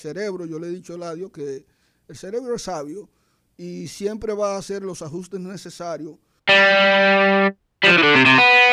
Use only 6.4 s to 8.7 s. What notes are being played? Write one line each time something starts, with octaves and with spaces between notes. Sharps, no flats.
G3
G3
F3
E3
D3
C3
C3
B3